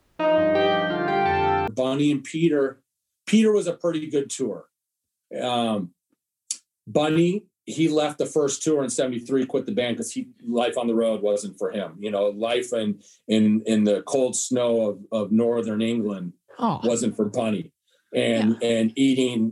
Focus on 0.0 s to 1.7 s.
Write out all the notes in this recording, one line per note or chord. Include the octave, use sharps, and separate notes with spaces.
F3 D#4 D#5
G2
G2 G4 G5
F3
D3 F4 F5
G3 G4 G5
F2 A4 A5
A4 A5